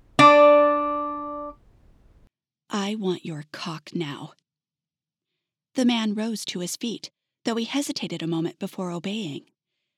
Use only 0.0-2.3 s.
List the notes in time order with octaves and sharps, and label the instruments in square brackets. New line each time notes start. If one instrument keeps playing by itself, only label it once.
[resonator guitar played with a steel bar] D4 D5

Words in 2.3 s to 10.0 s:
I want your cock now. The man rose to his feet, though he hesitated a moment before obeying.